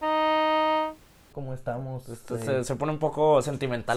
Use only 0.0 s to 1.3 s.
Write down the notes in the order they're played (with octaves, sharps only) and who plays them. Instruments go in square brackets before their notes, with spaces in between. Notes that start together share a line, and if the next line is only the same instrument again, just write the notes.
[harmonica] D#4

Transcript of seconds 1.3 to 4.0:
Como estamos. Este, se, se pone un poco sentimental.